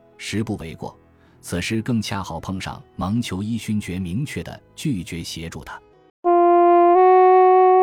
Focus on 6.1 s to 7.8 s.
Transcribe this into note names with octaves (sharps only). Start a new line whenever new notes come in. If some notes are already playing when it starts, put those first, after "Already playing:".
F4
F#4